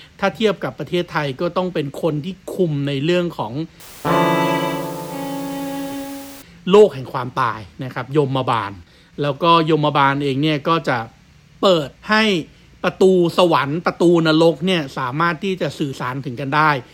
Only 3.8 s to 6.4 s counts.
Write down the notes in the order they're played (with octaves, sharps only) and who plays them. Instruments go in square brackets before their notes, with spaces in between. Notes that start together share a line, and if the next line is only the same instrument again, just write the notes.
[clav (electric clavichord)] D3 E3 F3 [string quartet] C#4 E4
[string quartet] C#4